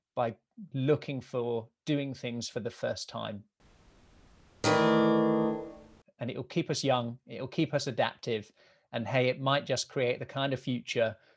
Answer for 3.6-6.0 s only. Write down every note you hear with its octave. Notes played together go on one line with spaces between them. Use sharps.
D#3 E3 A3 D4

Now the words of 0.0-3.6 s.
by looking for doing things for the first time.